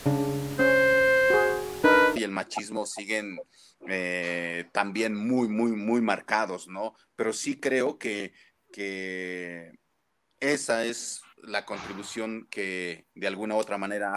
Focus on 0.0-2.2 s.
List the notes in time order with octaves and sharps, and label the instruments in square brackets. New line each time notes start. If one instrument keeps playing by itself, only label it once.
[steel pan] C#3 D4
[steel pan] C#4 [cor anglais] C5
[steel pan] F#4 G#4
[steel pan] D4 D#4 A#4 [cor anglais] B4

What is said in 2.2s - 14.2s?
y el machismo siguen eh, también muy, muy, muy marcados, ¿no? Pero sí creo que, que esa es la contribución que de alguna u otra manera